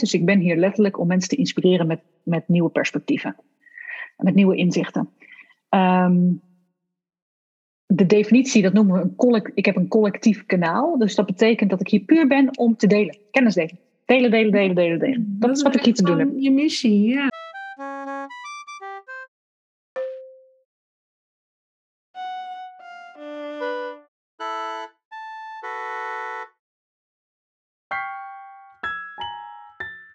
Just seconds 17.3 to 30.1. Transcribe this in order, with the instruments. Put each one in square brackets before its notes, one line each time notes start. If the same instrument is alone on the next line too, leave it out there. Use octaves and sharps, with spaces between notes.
[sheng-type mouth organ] E5
G5
C#4
C#4
B5
D6
D6
G4
C5
[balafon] C5
[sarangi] F#5
F5
D4
[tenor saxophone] B4
[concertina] E4 A4 F#6
A5
F#4 A4 B4
[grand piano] G5 C#6 F6 G6 B6 C7
E6 G#6
G#5 A#5 F#7
A6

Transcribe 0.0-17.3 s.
Dus ik ben hier letterlijk om mensen te inspireren met, met nieuwe perspectieven. Met nieuwe inzichten. Um, de definitie, dat noemen we een collect, ik heb een collectief kanaal. Dus dat betekent dat ik hier puur ben om te delen. Kennis delen. Delen, delen, delen, delen, delen. Dat, dat is wat ik hier te doen heb. Je missie, ja.